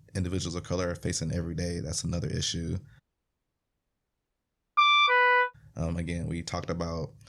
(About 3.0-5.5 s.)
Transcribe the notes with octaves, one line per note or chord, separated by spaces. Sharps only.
D6
B4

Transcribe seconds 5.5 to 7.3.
Um, again, we talked about